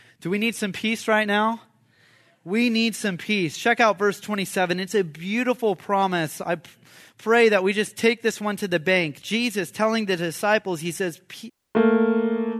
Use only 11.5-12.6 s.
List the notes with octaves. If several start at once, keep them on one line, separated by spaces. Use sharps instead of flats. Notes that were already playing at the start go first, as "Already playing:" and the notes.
A3 A#3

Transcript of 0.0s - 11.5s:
do we need some peace right now? We need some peace. Check out verse 27. It's a beautiful promise. I pray that we just take this one to the bank. Jesus telling the disciples, he says,